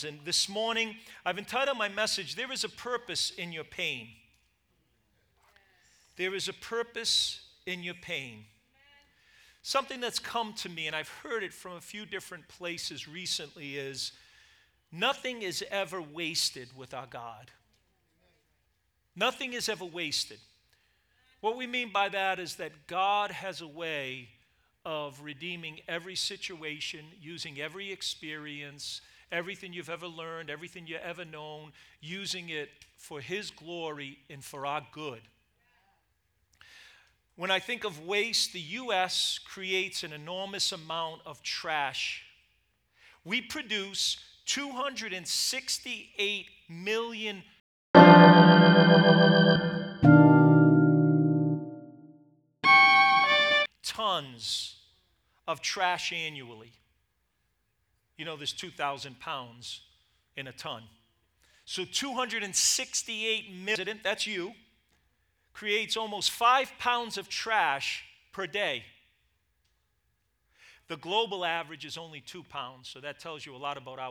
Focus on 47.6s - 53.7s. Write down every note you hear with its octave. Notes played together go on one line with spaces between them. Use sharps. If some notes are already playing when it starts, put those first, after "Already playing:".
E3 F3 G3 D4 F4 G6
B2 D#3 D4 F5
G5 C#6
D5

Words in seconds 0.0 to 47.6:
And this morning, I've entitled my message, There is a Purpose in Your Pain. There is a purpose in your pain. Something that's come to me, and I've heard it from a few different places recently, is nothing is ever wasted with our God. Nothing is ever wasted. What we mean by that is that God has a way of redeeming every situation, using every experience, everything you've ever learned, everything you've ever known, using it for His glory and for our good. When I think of waste, the U.S. creates an enormous amount of trash. We produce 268 million